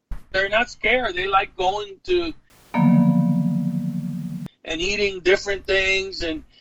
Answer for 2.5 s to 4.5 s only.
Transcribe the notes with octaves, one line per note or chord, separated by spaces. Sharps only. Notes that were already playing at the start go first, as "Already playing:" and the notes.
D3 D#3 F3 F#3 A#3 B3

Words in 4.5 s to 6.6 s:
and eating different things, and